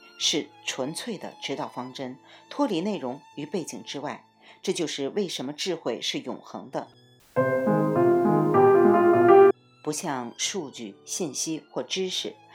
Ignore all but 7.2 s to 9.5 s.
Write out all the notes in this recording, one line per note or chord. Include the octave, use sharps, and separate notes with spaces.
C3 C5
D#3 G#3
C3 F4
D#3 G#3
B2 G4
F4
G#3
F4
B2 F4
G4